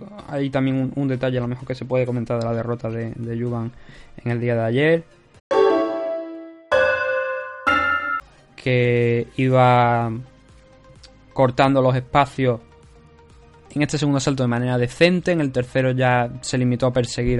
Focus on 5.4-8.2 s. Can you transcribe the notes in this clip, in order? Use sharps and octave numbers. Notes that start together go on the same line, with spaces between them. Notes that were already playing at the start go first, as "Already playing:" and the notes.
G4 A4 C#5
E4
C5 D5 F#6 G#6
E6 F6 A6 C7 F7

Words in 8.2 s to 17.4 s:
que iba cortando los espacios en este segundo asalto de manera decente, en el tercero ya se limitó a perseguir